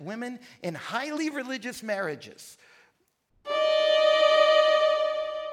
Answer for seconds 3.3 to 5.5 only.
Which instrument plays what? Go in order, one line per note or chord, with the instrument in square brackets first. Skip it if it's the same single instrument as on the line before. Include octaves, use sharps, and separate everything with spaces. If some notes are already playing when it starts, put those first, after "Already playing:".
[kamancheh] D5 D#5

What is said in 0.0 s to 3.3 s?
women in highly religious marriages,